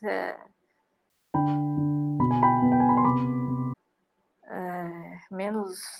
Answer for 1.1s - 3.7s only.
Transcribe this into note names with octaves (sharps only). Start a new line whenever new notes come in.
D3 G5 B5
D3
B2 B5
G#5
G5 B5
B3
G5
G#5
B5
C6
C3 B5 D6
C3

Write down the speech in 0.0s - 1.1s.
é